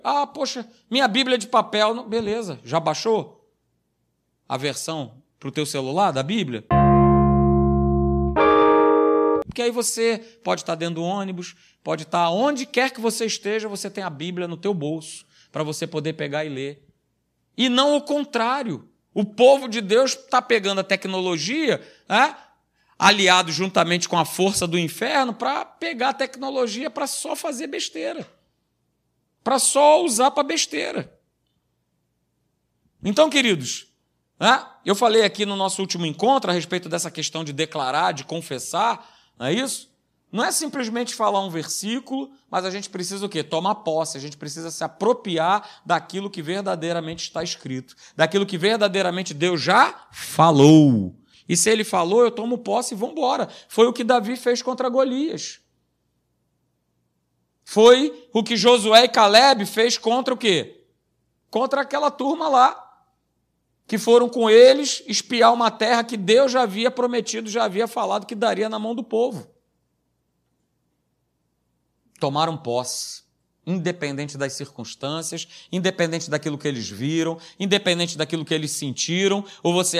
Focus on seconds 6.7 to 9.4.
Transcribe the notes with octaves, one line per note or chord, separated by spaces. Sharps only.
C#2 F4
D#4 G#4 A#4 C#5 D6